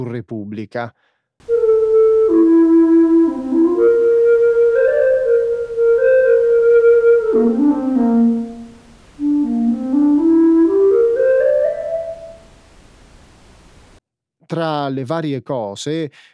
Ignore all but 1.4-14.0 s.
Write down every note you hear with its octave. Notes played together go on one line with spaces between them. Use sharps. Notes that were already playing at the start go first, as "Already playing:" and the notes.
A#4
A4
A4
E4
C4
C4
E4
F4
A#4
C5
D5
C5
C5
A#4
A#4
C5
A#4
A4
A#3
C4
D4
C4
A#3
D4
A#3
C4
D4
E4
G4
A#4
C5
D5
E5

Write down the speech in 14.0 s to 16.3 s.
Tra le varie cose,